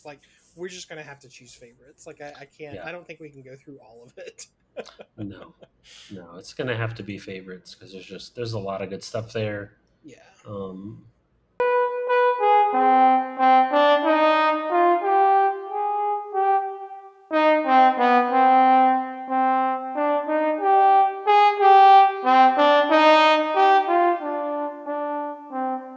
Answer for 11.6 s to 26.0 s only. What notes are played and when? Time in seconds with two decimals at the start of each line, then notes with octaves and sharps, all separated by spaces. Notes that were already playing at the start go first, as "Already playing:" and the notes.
Already playing: B4
12.08 B4
12.41 G#4
12.73 C4
13.38 C4
13.72 D4
14.05 D#4
14.71 F4
15.03 G4
15.69 G#4
16.34 G4
17.32 D#4
17.66 C4
17.99 B3
18.31 C4
19.29 C4
19.95 D4
20.28 D#4
20.60 G4
21.26 G#4
21.59 G4
22.24 C4
22.57 D4
22.90 D#4
23.55 G4
23.88 F4
24.21 D4
24.87 D4
25.52 C4